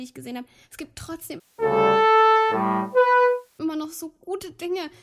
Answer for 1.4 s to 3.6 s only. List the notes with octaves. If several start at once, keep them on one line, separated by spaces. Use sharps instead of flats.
D2 C#3 G3 A4
A2 G3
B4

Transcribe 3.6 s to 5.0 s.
immer noch so gute Dinge.